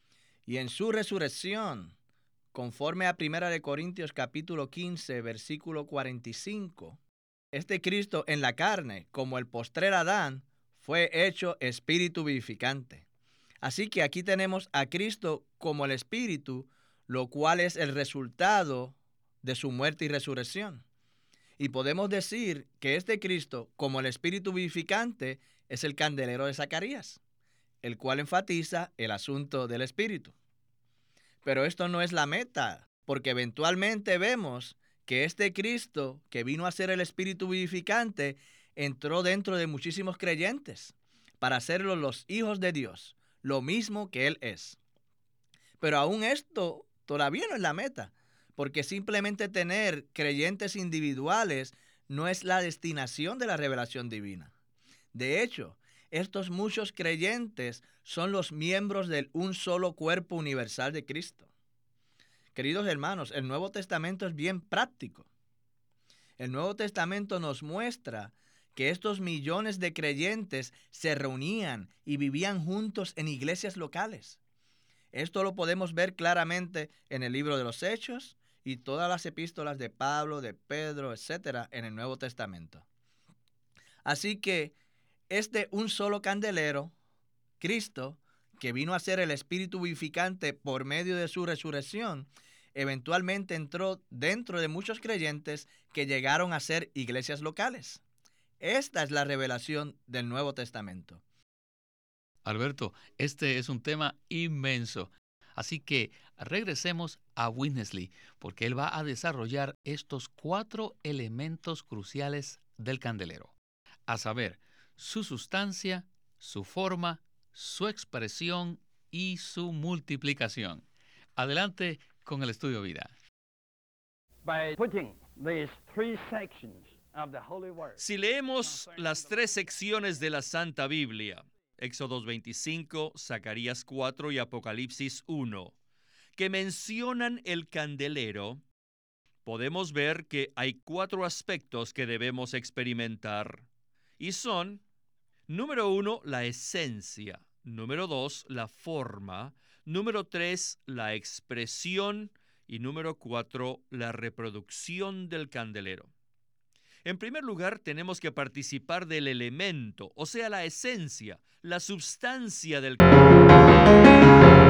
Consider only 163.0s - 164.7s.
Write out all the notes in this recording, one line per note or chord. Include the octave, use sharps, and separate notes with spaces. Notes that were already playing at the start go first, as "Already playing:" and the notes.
Already playing: F1
C#3
F3
D#2
C#2
G#3
C#4
C#3
F1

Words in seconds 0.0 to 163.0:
y en su resurrección, conforme a 1 de Corintios capítulo 15, versículo 45, este Cristo en la carne, como el postrer Adán, fue hecho espíritu vivificante. Así que aquí tenemos a Cristo como el espíritu, lo cual es el resultado de su muerte y resurrección. Y podemos decir que este Cristo, como el espíritu vivificante, es el candelero de Zacarías el cual enfatiza el asunto del espíritu. Pero esto no es la meta, porque eventualmente vemos que este Cristo, que vino a ser el espíritu vivificante, entró dentro de muchísimos creyentes para hacerlos los hijos de Dios, lo mismo que Él es. Pero aún esto todavía no es la meta, porque simplemente tener creyentes individuales no es la destinación de la revelación divina. De hecho, estos muchos creyentes son los miembros del un solo cuerpo universal de Cristo. Queridos hermanos, el Nuevo Testamento es bien práctico. El Nuevo Testamento nos muestra que estos millones de creyentes se reunían y vivían juntos en iglesias locales. Esto lo podemos ver claramente en el libro de los Hechos y todas las epístolas de Pablo, de Pedro, etcétera, en el Nuevo Testamento. Así que este un solo candelero, Cristo, que vino a ser el Espíritu vivificante por medio de su resurrección, eventualmente entró dentro de muchos creyentes que llegaron a ser iglesias locales. Esta es la revelación del Nuevo Testamento. Alberto, este es un tema inmenso. Así que regresemos a Winnesley, porque él va a desarrollar estos cuatro elementos cruciales del candelero, a saber, su sustancia, su forma, su expresión y su multiplicación. Adelante con el estudio vida. Si leemos las tres secciones de la Santa Biblia, Éxodos 25, Zacarías 4 y Apocalipsis 1, que mencionan el candelero, podemos ver que hay cuatro aspectos que debemos experimentar. Y son, número uno, la esencia. Número dos, la forma. Número tres, la expresión. Y número cuatro, la reproducción del candelero. En primer lugar, tenemos que participar del elemento, o sea, la esencia, la substancia del